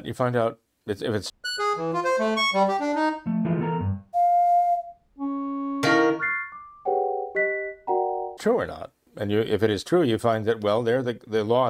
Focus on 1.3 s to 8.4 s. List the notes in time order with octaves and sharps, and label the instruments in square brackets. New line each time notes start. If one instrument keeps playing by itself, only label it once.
[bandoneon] F#6
G#4
E3
F4
C5
A3
C#6
G3
G4
D4
D#4
[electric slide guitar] F3 A3
E3 F3 G#3 A3 E4 F4
E3 B3 A4 A#4 A#5
G2
[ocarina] F5
[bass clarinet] C#4
[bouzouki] D#3 A#4 [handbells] E4 F5 C#6
[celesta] C#6 F6 F#6 A6 C7
D6
G4 G#4 B4 C#5 F#5 G5
G4 D#5 F#6 B6
F#4 A#4 D5 F#5 G5 A#5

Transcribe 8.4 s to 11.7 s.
true or not. And you, if it is true, you find that, well, there the, the law